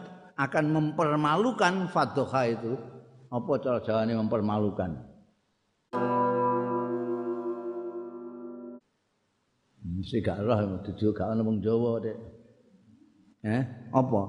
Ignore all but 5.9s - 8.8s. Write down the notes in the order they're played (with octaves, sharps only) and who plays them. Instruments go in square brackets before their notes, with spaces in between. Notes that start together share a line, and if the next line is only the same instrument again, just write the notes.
[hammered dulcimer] B2 G3 [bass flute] F4